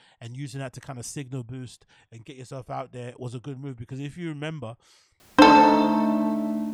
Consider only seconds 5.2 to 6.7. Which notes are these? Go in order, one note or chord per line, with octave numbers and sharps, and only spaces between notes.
A3 D4 D#4 A4 C5